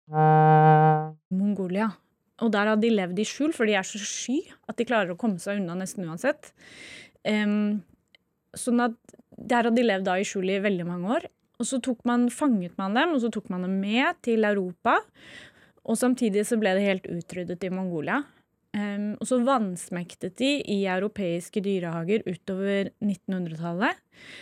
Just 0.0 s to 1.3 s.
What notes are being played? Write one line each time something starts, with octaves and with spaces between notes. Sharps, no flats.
D#3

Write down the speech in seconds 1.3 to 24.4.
Mongolia. Og der hadde de levd i skjul, for de er så sky at de klarer å komme seg unna nesten uansett. Um, sånn at der hadde de levd da i skjul i veldig mange år. Og så man, fanget man dem, og så tok man dem med til Europa. Og samtidig så ble det helt utryddet i Mongolia. Em, og så vannsmektet de i europeiske dyrehager utover 1900-tallet.